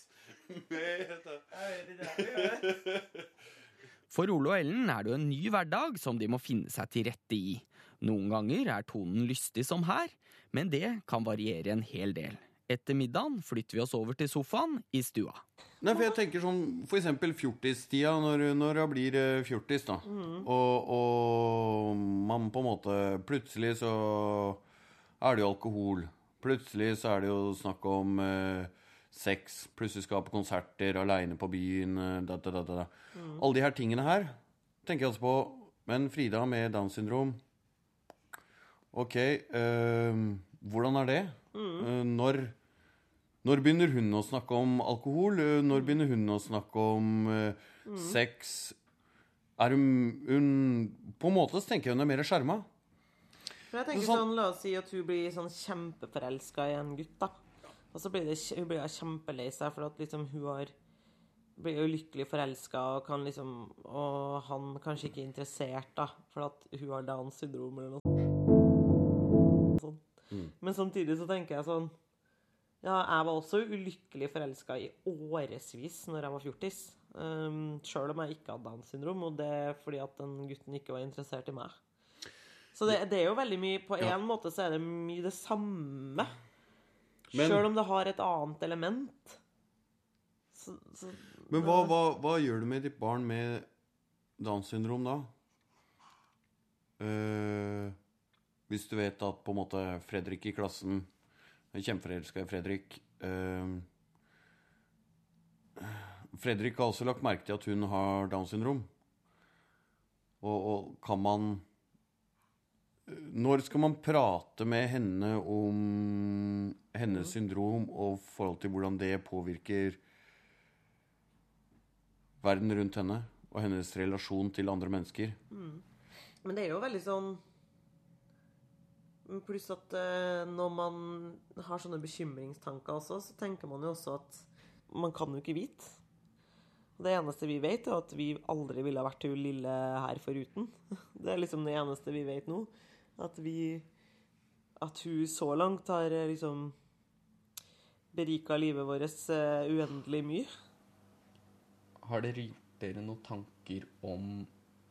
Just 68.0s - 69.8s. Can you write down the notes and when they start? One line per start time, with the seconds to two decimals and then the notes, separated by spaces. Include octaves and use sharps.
68.05 G1
68.47 F2 E3 A3
68.88 G1
69.30 F2 E3 A3